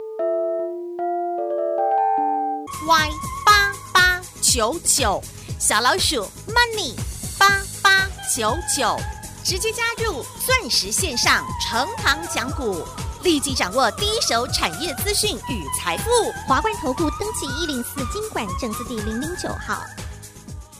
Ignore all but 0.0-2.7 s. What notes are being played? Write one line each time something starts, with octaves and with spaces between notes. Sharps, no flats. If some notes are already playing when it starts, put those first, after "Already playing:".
Already playing: A4
F4 E5
F4
F4 F5
A4 D5
D5
E5
A4 G5
G5
A5
D4 G5